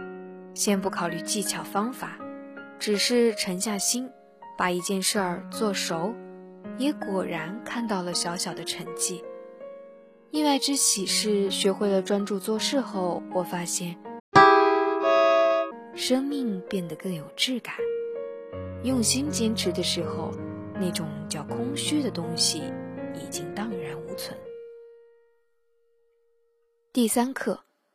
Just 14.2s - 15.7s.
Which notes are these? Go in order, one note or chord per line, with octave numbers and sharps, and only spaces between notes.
E4 G4 G#4
C#5 E5 D#6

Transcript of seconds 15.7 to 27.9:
生命变得更有质感。用心坚持的时候，那种叫空虚的东西已经荡然无存。第三课，